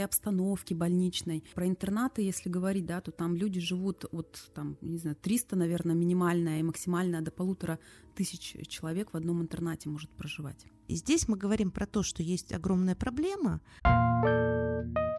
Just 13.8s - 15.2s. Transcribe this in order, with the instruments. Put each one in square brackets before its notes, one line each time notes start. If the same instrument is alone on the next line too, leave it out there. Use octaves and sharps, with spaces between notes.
[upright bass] E2 A#2 [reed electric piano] F5 C6
[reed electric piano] A4 D5 G6
D#5